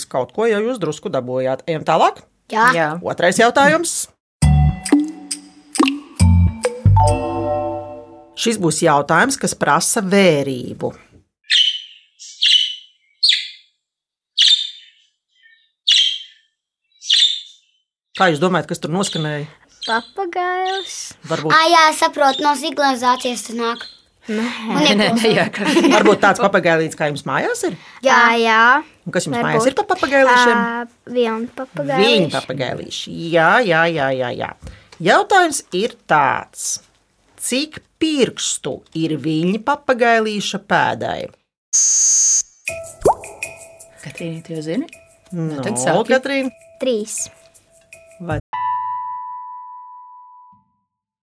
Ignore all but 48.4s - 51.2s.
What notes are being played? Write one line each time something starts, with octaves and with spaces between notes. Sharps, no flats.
A5 B5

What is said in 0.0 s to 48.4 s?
Kaut ko jau jūs drusku dabūjāt. Ejam tālāk. Jā. Jā. Otrais jautājums. Šis būs jautājums, kas prasa vērību. Kā jūs domājat, kas tur noskanēja? Papagailis. Varbūt, Ah, jā, saprotu, no signalizācijas tas nāk. Un Nē, nē, ieklausās. jā, ka varbūt tāds papagailīts, kā jums mājās ir? Jā, Jā. Un kas jums Varbūt. mājās ir pa papagailīšiem? Ā, Viena papagailis. Viņa papagailīši. Jā, jā, jā, jā, jā. Jautājums ir tāds. Cik pirkstu ir viņa papagailīša pēdai? Katrīna, tu jau zini? No, tad sāki. Katrīna, Trīs. Vai